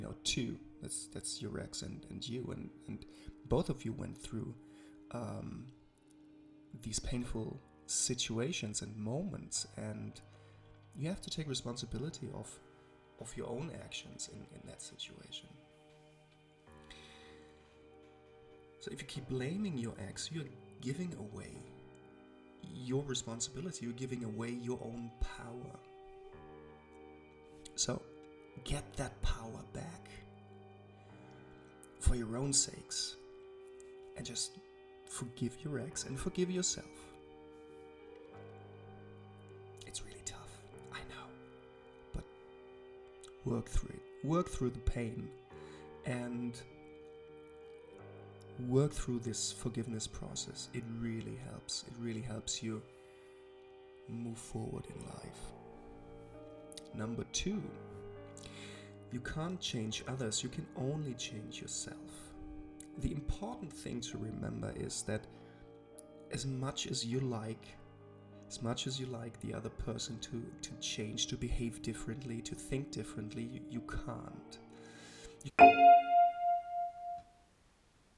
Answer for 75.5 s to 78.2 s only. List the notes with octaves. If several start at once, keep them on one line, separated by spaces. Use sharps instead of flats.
F5 D#7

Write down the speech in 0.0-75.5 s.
know, two. That's that's your ex and, and you, and, and both of you went through um, these painful situations and moments, and you have to take responsibility of of your own actions in, in that situation. So if you keep blaming your ex, you're giving away your responsibility, you're giving away your own power. So get that power back for your own sakes and just forgive your ex and forgive yourself. It's really tough, I know, but work through it. Work through the pain and work through this forgiveness process. It really helps. It really helps you move forward in life. Number two, you can't change others, you can only change yourself. The important thing to remember is that as much as you like, as much as you like the other person to, to change, to behave differently, to think differently, you, you can't. You